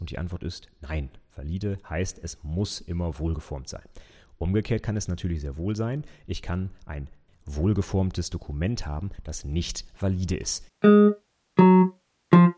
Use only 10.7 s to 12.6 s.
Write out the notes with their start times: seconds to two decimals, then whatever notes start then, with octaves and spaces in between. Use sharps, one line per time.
10.84 G#3
11.59 F#3
12.33 F3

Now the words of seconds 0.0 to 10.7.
Und die Antwort ist nein. Valide heißt, es muss immer wohlgeformt sein. Umgekehrt kann es natürlich sehr wohl sein. Ich kann ein wohlgeformtes Dokument haben, das nicht valide ist.